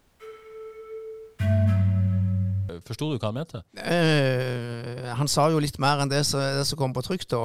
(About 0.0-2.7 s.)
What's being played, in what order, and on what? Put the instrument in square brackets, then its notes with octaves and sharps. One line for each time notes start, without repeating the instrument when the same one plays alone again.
[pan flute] A4
[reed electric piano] G2 [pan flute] A3
[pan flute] F#3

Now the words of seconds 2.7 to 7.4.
Forsto du hva han mente? Eh, han sa jo litt mer enn det, det som kom på trykk, da.